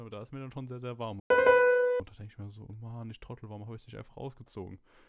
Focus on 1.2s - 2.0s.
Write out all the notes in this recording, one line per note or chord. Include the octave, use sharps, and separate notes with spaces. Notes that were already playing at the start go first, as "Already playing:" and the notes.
B4
C5
B4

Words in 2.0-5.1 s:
Und da denke ich mir so, oh Mann, ich Trottel, warum habe ich es nicht einfach ausgezogen?